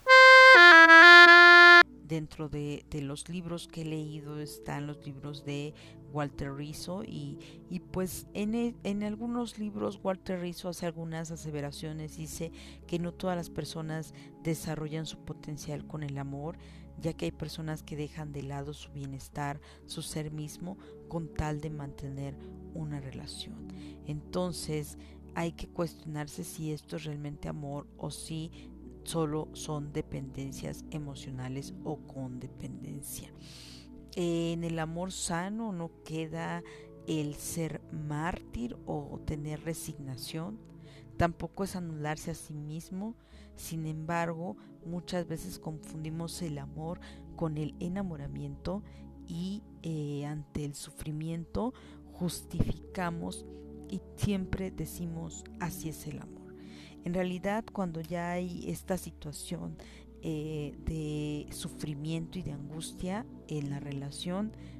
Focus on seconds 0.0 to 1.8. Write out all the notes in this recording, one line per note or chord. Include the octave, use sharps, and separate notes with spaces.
C5
F4
E4
E4
F4
F4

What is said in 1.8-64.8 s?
dentro de, los libros que he leído están los libros de Walter Rizzo y, y pues en, e, en, algunos libros Walter Rizzo hace algunas aseveraciones, dice que no todas las personas desarrollan su potencial con el amor, ya que hay personas que dejan de lado su bienestar, su ser mismo, con tal de mantener una relación. Entonces hay que cuestionarse si esto es realmente amor o si solo son dependencias emocionales o con dependencia. En el amor sano no queda el ser mártir o tener resignación, tampoco es anularse a sí mismo, sin embargo muchas veces confundimos el amor con el enamoramiento y eh, ante el sufrimiento justificamos y siempre decimos así es el amor. En realidad, cuando ya hay esta situación eh, de sufrimiento y de angustia en la relación,